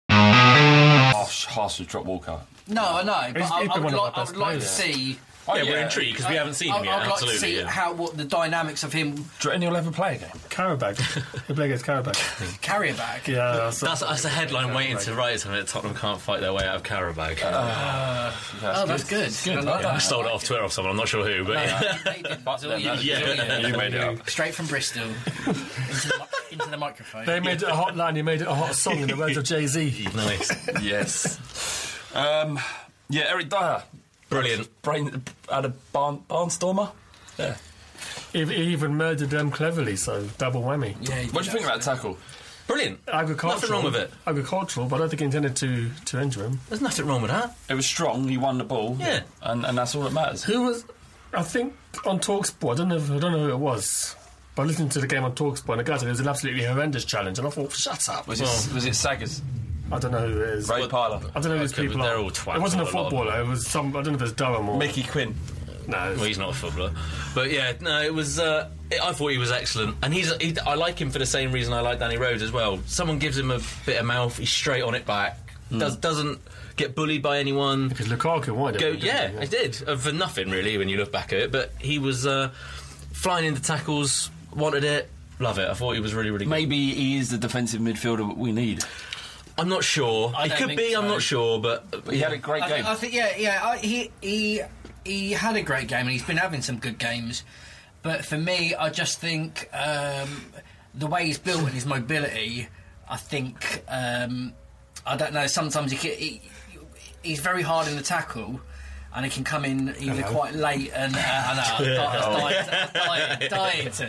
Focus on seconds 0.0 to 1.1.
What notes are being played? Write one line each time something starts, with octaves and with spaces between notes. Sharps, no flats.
G#2
B2
D3
C3